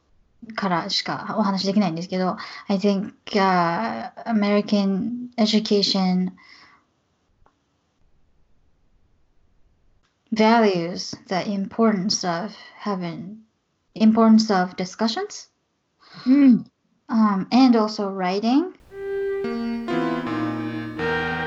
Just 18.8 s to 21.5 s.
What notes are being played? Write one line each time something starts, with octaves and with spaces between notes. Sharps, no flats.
G4
A#3
E3 B3 C4 E4 F4
A#2 D#4
E2 A#4 G5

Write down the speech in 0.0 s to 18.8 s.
からしかお話しできないんですけど、I think、uh, American education values the importance of having, importance of discussions. うん。um, and also writing.